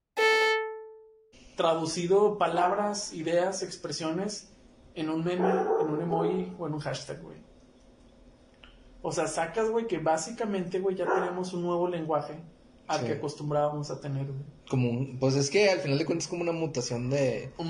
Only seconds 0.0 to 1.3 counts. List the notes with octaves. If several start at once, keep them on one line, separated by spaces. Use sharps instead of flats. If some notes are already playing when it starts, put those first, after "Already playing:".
A4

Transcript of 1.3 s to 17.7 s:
traducido palabras, ideas, expresiones en un meme, en un emoji o en un hashtag, güey. O sea, sacas, güey, que básicamente, güey, ya tenemos un nuevo lenguaje al Sí. que acostumbrábamos a tener, güey. Como un- pues es que al final de cuentas es como una mutación de, Un